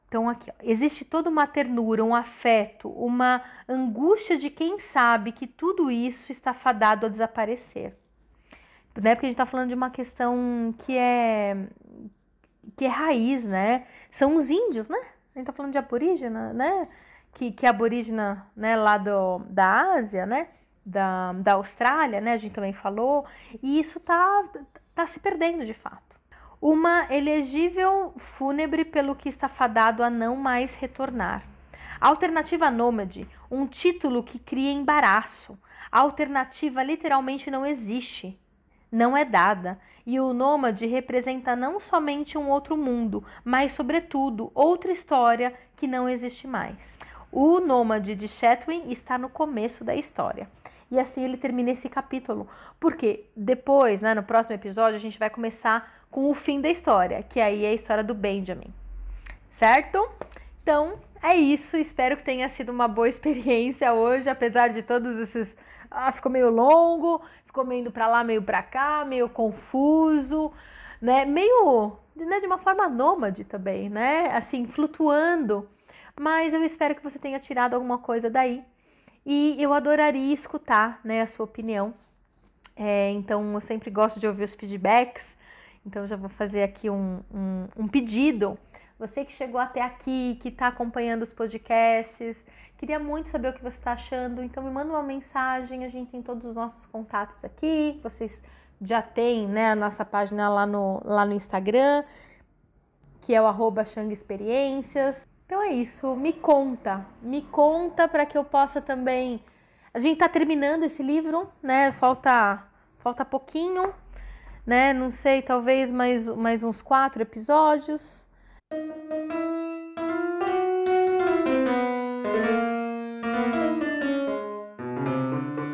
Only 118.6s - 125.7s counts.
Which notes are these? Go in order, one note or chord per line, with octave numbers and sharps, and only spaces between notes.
D#4
D#4
D#4
E4
E4
F4
G4
F#4
F#4
F#4
F4
E4
C4
B3
G#3
A3
A#3
A#3
B3
A#3
E4
D#4
D4
C#4
G#3
B2
C#3
C3
D3
D3